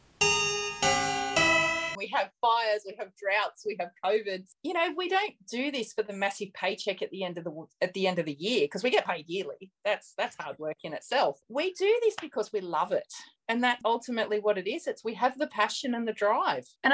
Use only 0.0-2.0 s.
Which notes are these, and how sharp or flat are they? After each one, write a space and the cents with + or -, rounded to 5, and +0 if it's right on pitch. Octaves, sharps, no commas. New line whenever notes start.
G#4 -20 A#5 -25
C#4 -35 G4 +30 F#5 +0
E4 +0 E5 -40 B5 +30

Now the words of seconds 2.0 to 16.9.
We have fires. We have droughts. We have COVID. You know, we don't do this for the massive paycheck at the end of the at the end of the year because we get paid yearly. That's that's hard work in itself. We do this because we love it and that ultimately what it is it's we have the passion and the drive and